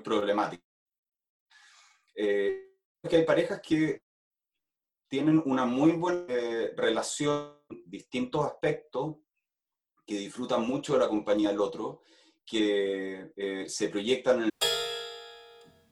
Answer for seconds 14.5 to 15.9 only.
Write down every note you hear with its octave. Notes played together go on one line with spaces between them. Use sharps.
G#4 A#4 E5 F5 G#5 A5